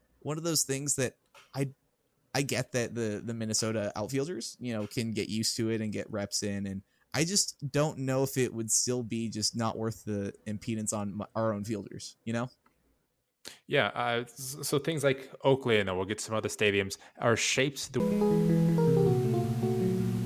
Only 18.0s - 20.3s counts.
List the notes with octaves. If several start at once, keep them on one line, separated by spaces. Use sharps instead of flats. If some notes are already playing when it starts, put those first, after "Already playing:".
Already playing: F3 G#3 B4
G#3
G#4
E3
E3
E3
A#4
C3
G4
A#2 F#4
A3
F4
A#2
A3 F#4
F#3
A#2